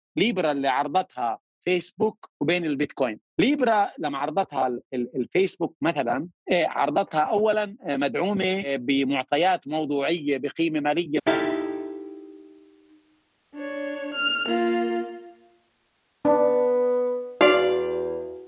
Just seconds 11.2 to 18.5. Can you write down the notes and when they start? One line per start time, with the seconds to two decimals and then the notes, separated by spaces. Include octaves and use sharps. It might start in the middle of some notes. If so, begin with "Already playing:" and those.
11.27 D#4 E4 G4 A4 E5 F5
13.55 D4 C#5
14.13 F6
14.46 A#3 F4
16.25 B3 D4
17.41 E2 F#4 D5 F5